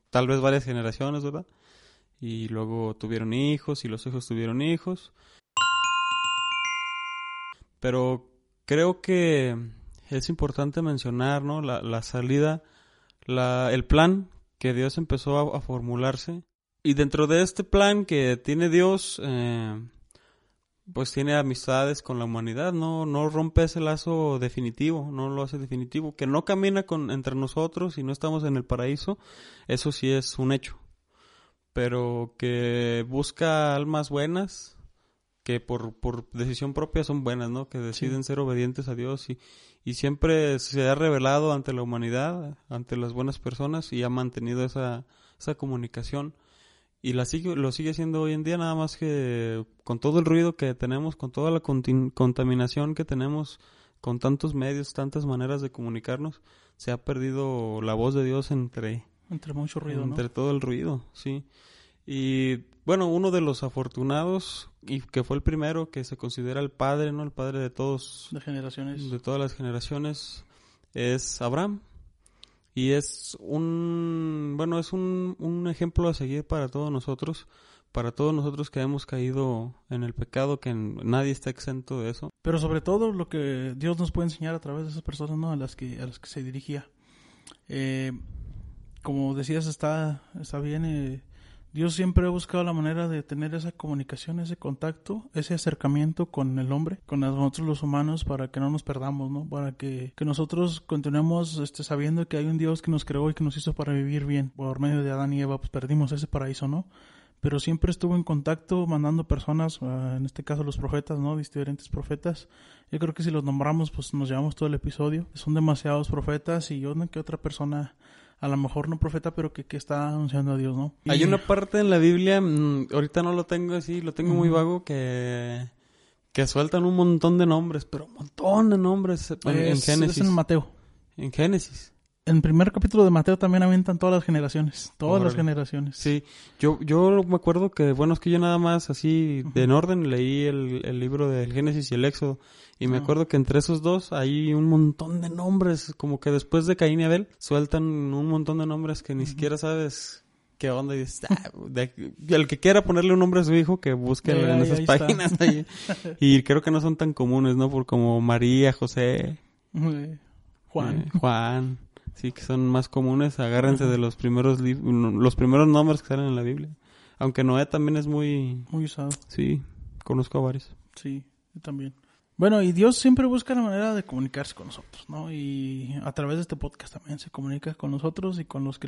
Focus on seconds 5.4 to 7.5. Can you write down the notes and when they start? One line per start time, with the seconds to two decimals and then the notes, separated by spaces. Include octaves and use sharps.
5.57 C6 F6 F7
5.84 D#7
6.11 F7
6.24 F7
6.37 F7
6.52 D7
6.65 C7